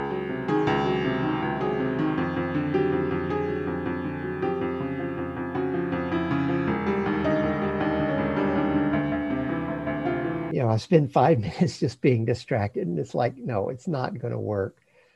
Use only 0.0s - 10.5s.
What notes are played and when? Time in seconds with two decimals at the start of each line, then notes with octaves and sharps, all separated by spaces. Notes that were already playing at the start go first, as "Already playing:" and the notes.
Already playing: C#2 G#4
0.10 F#3
0.29 C3
0.48 D#3 G#4
0.67 C#2
0.86 F#3
1.05 C3
1.23 D#3
1.42 C#2
1.61 F#3 G#4
1.80 C3
1.99 D#3
2.18 F2
2.36 F2
2.54 D3
2.74 F#3 G4
2.92 F2
3.11 F2
3.29 D3 G#4
3.48 F#3
3.67 F2
3.86 F2
4.05 D3
4.24 F#3
4.42 F2 G4
4.61 F2
4.80 C#3
4.99 F3
5.17 F2
5.36 F2
5.55 C#3 F#4
5.74 F3
5.92 F2
6.11 F2 E4
6.31 C#3
6.49 F3
6.67 E1
6.86 G3
7.06 D#2
7.24 D3 D#4
7.43 E1
7.62 G3
7.80 D#2 D4
7.99 D3
8.09 C#4
8.18 E1
8.36 G3 D4
8.47 C#4
8.55 D#2 D4
8.74 D3
8.93 D2
9.12 D2
9.30 C3
9.49 E3 E4
9.68 D2
9.87 D2
10.05 C3 F4
10.24 E3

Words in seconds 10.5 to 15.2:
you know, I spend five minutes just being distracted. And it's like, no, it's not going to work.